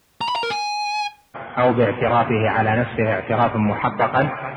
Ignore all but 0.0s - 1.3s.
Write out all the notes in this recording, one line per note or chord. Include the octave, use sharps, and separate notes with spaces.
A#5
B5
A#5
A#4
G#5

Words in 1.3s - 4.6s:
أو باعترافه على نفسه اعترافا محققا